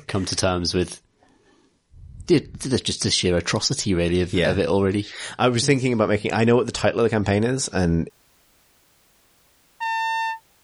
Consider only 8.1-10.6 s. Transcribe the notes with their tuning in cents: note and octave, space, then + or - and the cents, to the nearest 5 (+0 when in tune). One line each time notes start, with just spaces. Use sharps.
A5 +40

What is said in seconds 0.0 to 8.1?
Come to terms with Dude, just the sheer atrocity really of, Yeah. of it already. I was thinking about making, I know what the title of the campaign is, and